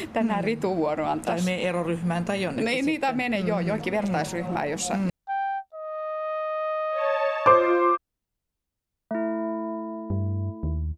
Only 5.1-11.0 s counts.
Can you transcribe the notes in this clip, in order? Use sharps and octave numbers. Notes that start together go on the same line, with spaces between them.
G5
D#5
C#5 A5
F4 C5 D6
A3 E4
G2
D#2